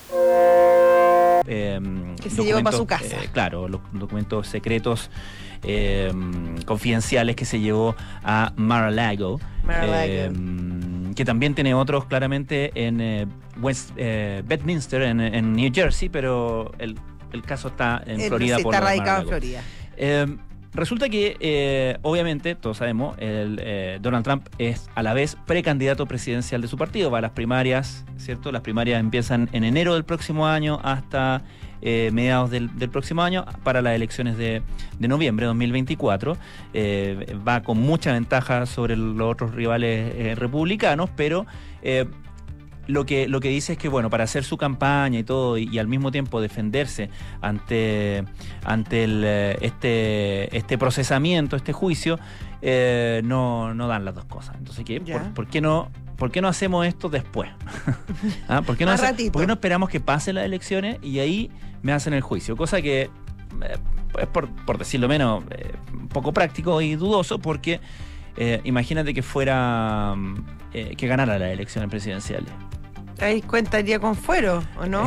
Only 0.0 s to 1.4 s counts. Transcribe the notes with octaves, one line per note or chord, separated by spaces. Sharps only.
A#3 F4 C5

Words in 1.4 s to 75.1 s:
eh, Que se llevó pa' su documentos, casa. eh, claro, los documentos secretos eh, confidenciales que se llevó a Mar-a-Lago. Eh, que también tiene otros claramente en eh, West eh, Bedminster, en, en New Jersey, pero el, el caso está en Eh, Florida. sí, por está radicado en. Florida. Resulta que, eh, obviamente, todos sabemos, el, eh, Donald Trump es a la vez precandidato presidencial de su partido. Va a las primarias, ¿cierto? Las primarias empiezan en enero del próximo año hasta eh, mediados del, próximo año para las elecciones de, de noviembre de 2024. Eh, va con mucha ventaja sobre los otros rivales republicanos, pero... lo que, lo que dice es que, bueno, para hacer su campaña y todo, y, y al mismo tiempo defenderse ante, ante el, eh, este, este procesamiento, este juicio, eh, no, no dan las dos cosas. Entonces, ¿qué? ¿Por, por qué no, ¿por qué no hacemos esto después? ¿Ah? ¿Por, qué no hace- por qué no esperamos que pasen las elecciones y ahí me hacen el juicio? Cosa que eh, es, por, por decirlo menos, eh, poco práctico y dudoso, porque eh, imagínate que fuera mm, que ganara las elecciones presidenciales. Ahí cuentaría con fuero, ¿o no?